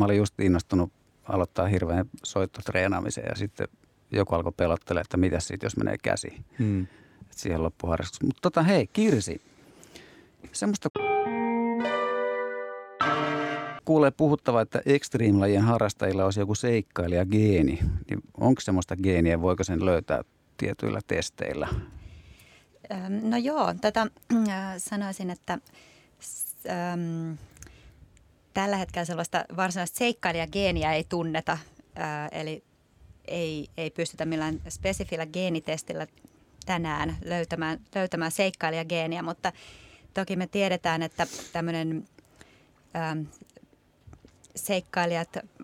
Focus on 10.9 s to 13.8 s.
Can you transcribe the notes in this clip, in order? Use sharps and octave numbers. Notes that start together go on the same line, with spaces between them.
G#4 G5
A#3
G4 B4 D5
B2 D3 F5 D6 E6